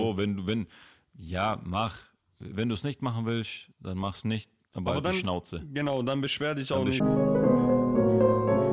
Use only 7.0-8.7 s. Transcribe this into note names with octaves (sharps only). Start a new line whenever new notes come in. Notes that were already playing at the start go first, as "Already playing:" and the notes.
Already playing: C3 D#3 G#3
C#5
B4
B2 G#3 B3 C5
C5
A2 F#3 A#3 C#5
C5
C#3 F#3 A3 C#5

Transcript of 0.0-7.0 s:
So, wenn du, wenn, ja, mach. Wenn du es nicht machen willst, dann mach's nicht, aber, Aber halt dann, die Schnauze. genau, dann beschwer dich auch Dann nicht.